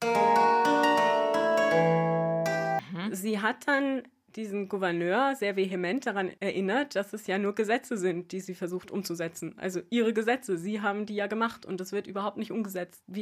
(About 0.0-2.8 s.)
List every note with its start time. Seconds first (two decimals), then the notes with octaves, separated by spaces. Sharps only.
0.02 A#3
0.15 G#3
0.36 F#4
0.65 D4
0.83 A#5
0.97 A3
1.34 E4
1.57 C#5
1.71 E3
2.46 G4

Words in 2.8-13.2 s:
Mhm. Sie hat dann diesen Gouverneur sehr vehement daran erinnert, dass es ja nur Gesetze sind, die sie versucht umzusetzen. Also ihre Gesetze, sie haben die ja gemacht und es wird überhaupt nicht umgesetzt, wie